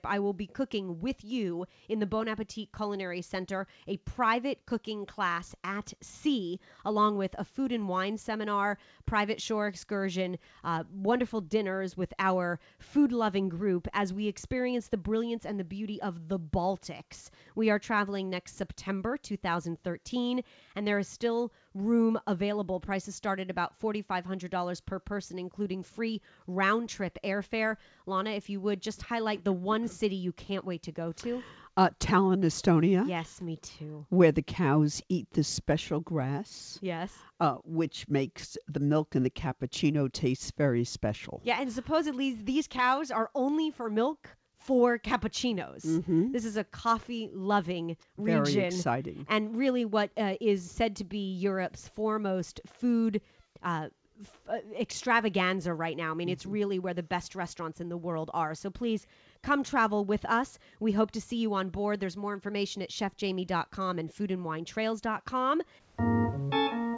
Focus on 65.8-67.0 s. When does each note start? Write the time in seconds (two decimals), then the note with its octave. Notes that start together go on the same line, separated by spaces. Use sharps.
65.99 F2 G#2 A#3
66.33 C#3
66.52 C#4 A4 G#5 A5
66.72 A#3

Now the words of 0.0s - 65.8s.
I will be cooking with you in the Bon Appetit Culinary Center, a private cooking class at sea, along with a food and wine seminar, private shore excursion, uh, wonderful dinners with our food loving group as we experience the brilliance and the beauty of the Baltics. We are traveling next September 2013, and there is still room available. Prices start at about $4,500 per person, including free round trip airfare. Lana, if you would just highlight the one city you can't wait to go to. Uh, Tallinn, Estonia, Yes, me too. where the cows eat the special grass, Yes. uh, which makes the milk in the cappuccino taste very special. Yeah, and supposedly these cows are only for milk for cappuccinos. This is a coffee loving Mm-hmm. Very region. exciting. And really, what uh, is said to be Europe's foremost food. Uh, f- uh, extravaganza right now. I mean, it's really where the best restaurants in the world are. So please come travel with us. We hope to see you on board. There's more information at chefjamie.com and foodandwinetrails.com.